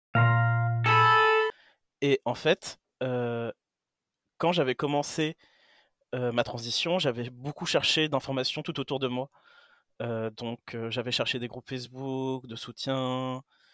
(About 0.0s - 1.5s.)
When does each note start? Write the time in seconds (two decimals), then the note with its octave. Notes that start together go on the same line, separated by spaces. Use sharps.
0.15 A#2 F5 A#5 C6
0.86 G#4 A4 B5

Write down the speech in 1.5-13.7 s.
Et en fait, euh, quand j'avais commencé ma transition, j'avais beaucoup cherché d'informations tout autour de moi. Euh, donc euh, j'avais cherché des groupes Facebook de soutien,